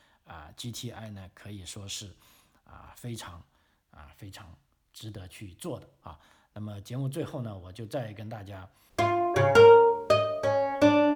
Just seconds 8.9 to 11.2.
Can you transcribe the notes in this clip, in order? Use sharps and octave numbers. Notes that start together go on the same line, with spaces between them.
F4
C#3
A#4
D#5
C#4
D4